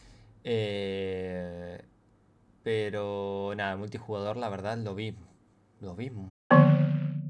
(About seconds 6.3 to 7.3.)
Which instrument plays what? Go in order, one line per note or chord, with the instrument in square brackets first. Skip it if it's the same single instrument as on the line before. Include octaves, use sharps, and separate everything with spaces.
[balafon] D3 D#3 F3 A#3 B3